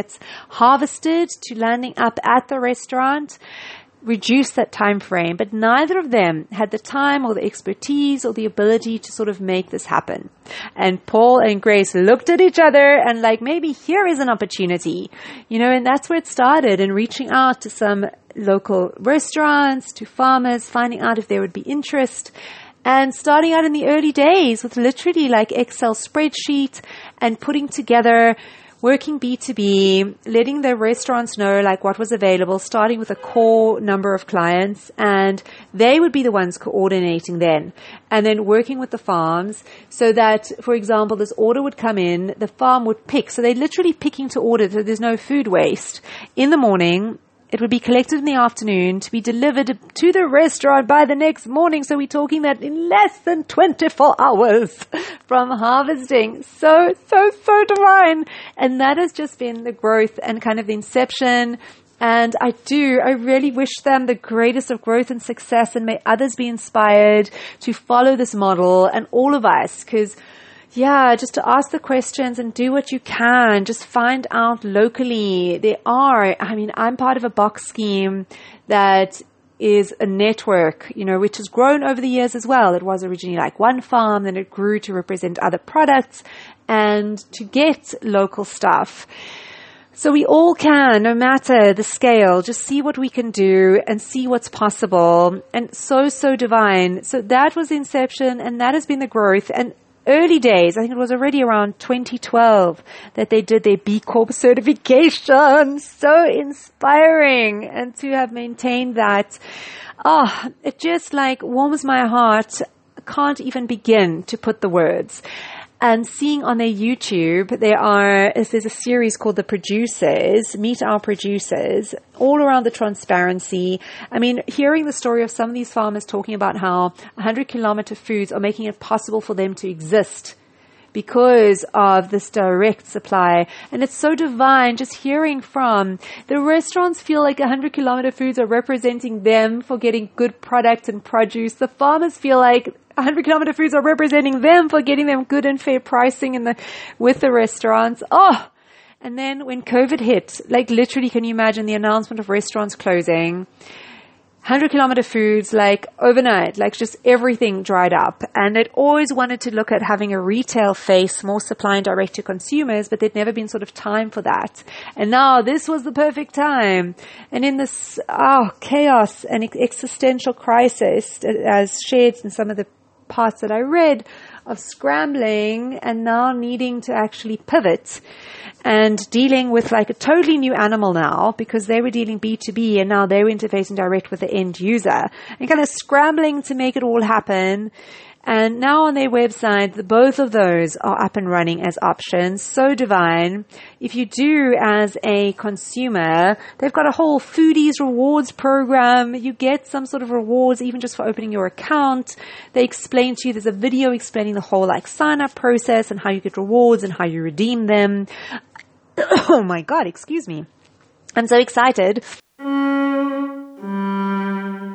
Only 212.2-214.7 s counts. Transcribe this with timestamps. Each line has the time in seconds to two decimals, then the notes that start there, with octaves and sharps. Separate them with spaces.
212.43 C#4
213.62 G3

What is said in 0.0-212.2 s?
it's harvested to landing up at the restaurant." Reduce that time frame, but neither of them had the time or the expertise or the ability to sort of make this happen. And Paul and Grace looked at each other and like, maybe here is an opportunity, you know, and that's where it started and reaching out to some local restaurants, to farmers, finding out if there would be interest and starting out in the early days with literally like Excel spreadsheet and putting together working B2B, letting the restaurants know like what was available, starting with a core number of clients and they would be the ones coordinating then and then working with the farms so that, for example, this order would come in, the farm would pick. So they're literally picking to order so there's no food waste in the morning it would be collected in the afternoon to be delivered to the restaurant by the next morning. So we're talking that in less than 24 hours from harvesting. So, so, so divine. And that has just been the growth and kind of the inception. And I do, I really wish them the greatest of growth and success and may others be inspired to follow this model and all of us because yeah, just to ask the questions and do what you can. Just find out locally. There are, I mean, I'm part of a box scheme that is a network, you know, which has grown over the years as well. It was originally like one farm, then it grew to represent other products and to get local stuff. So we all can, no matter the scale, just see what we can do and see what's possible. And so, so divine. So that was inception and that has been the growth. And early days, I think it was already around 2012 that they did their B Corp certification. So inspiring and to have maintained that. Oh, it just like warms my heart. Can't even begin to put the words and seeing on their YouTube, there are, there's a series called The Producers, Meet Our Producers, all around the transparency. I mean, hearing the story of some of these farmers talking about how 100 kilometer foods are making it possible for them to exist because of this direct supply. And it's so divine just hearing from the restaurants feel like 100 kilometer foods are representing them for getting good product and produce. The farmers feel like 100 kilometer foods are representing them for getting them good and fair pricing in the, with the restaurants. Oh, and then when COVID hit, like literally, can you imagine the announcement of restaurants closing? 100 kilometer foods, like overnight, like just everything dried up. And they'd always wanted to look at having a retail face, more supply and direct to consumers, but there'd never been sort of time for that. And now this was the perfect time. And in this, oh, chaos and existential crisis, uh, as shared in some of the parts that I read of scrambling and now needing to actually pivot and dealing with like a totally new animal now because they were dealing B2B and now they were interfacing direct with the end user and kind of scrambling to make it all happen and now on their website, the, both of those are up and running as options. So divine. If you do as a consumer, they've got a whole foodies rewards program. You get some sort of rewards even just for opening your account. They explain to you, there's a video explaining the whole like sign up process and how you get rewards and how you redeem them. oh my God, excuse me. I'm so excited.